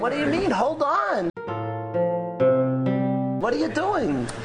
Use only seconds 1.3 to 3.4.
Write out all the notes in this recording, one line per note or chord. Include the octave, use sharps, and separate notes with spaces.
A#4
A2 F4 A4
F3
C3
G3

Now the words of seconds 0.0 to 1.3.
What do you mean? Hold on.